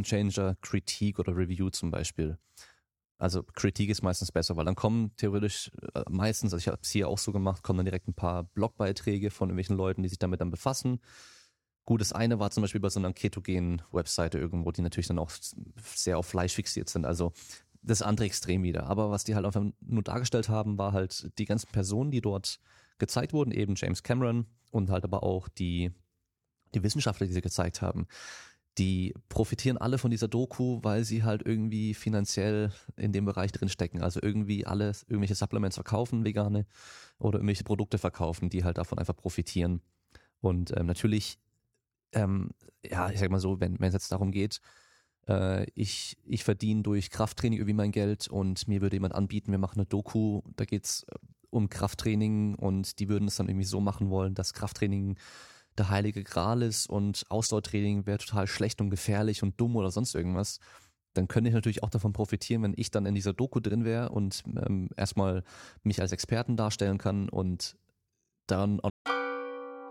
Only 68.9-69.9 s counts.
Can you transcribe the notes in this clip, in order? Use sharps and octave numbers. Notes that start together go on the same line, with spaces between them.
C#4 G4 B4 D6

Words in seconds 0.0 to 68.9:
Changer, Kritik oder Review zum Beispiel. Also Kritik ist meistens besser, weil dann kommen theoretisch äh, meistens, also ich habe es hier auch so gemacht, kommen dann direkt ein paar Blogbeiträge von irgendwelchen Leuten, die sich damit dann befassen. Gut, das eine war zum Beispiel bei so einer ketogenen Webseite irgendwo, die natürlich dann auch sehr auf Fleisch fixiert sind. Also das andere Extrem wieder. Aber was die halt einfach nur dargestellt haben, war halt die ganzen Personen, die dort gezeigt wurden, eben James Cameron und halt aber auch die, die Wissenschaftler, die sie gezeigt haben. Die profitieren alle von dieser Doku, weil sie halt irgendwie finanziell in dem Bereich drin stecken. Also irgendwie alle irgendwelche Supplements verkaufen, vegane, oder irgendwelche Produkte verkaufen, die halt davon einfach profitieren. Und ähm, natürlich, ähm, ja, ich sag mal so, wenn wenn es jetzt darum geht, äh, ich, ich verdiene durch Krafttraining irgendwie mein Geld und mir würde jemand anbieten, wir machen eine Doku, da geht's äh, um Krafttraining und die würden es dann irgendwie so machen wollen, dass Krafttraining der heilige Gral ist und Ausdauertraining wäre total schlecht und gefährlich und dumm oder sonst irgendwas, dann könnte ich natürlich auch davon profitieren, wenn ich dann in dieser Doku drin wäre und ähm, erstmal mich als Experten darstellen kann und dann auch